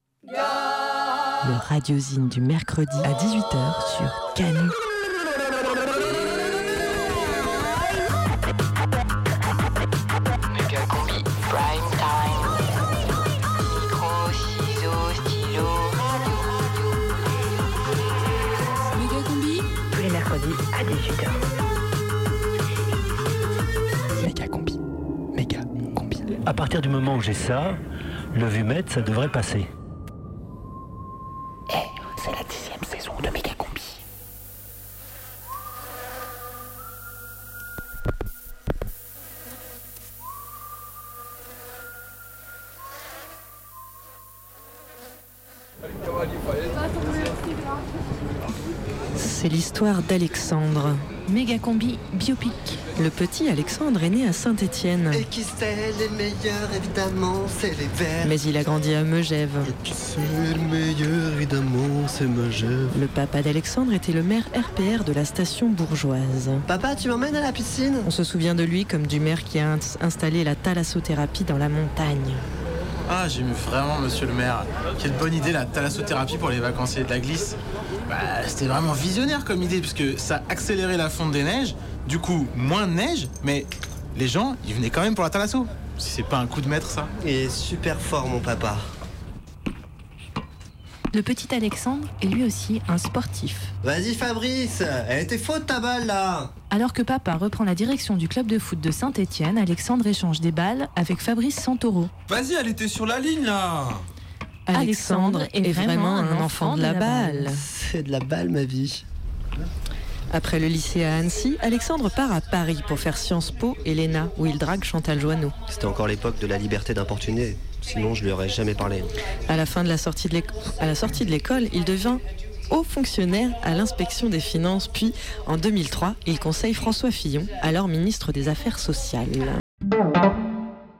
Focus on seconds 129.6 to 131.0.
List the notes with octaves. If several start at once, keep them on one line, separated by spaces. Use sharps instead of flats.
G3
A3
D3
F3
G3
A3